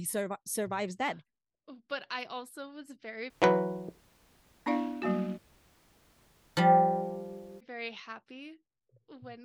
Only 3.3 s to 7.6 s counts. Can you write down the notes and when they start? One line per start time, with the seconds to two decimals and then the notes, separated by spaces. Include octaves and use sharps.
3.42 E3 F#3 B4
4.66 B3 D4 E4 D5 F5
5.02 F#3 G3 A#3 F#4
6.57 F3 G3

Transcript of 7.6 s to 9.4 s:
very happy when